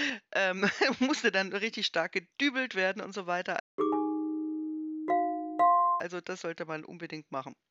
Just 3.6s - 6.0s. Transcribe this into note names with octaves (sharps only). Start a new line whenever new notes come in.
D#4 G4 G#4 D6
G#5
F#4 F5
F5 C6